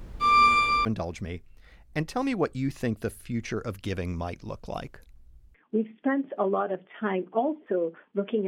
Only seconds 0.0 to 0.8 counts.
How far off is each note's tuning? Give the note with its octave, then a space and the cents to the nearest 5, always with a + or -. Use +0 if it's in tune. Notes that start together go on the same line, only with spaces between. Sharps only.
D6 +10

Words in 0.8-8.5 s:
indulge me and tell me what you think the future of giving might look like. We've spent a lot of time also looking